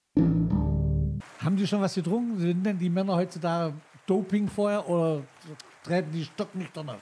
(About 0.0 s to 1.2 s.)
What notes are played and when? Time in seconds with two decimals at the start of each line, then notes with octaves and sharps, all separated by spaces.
0.17 A1 E3 D4
0.50 D1 G3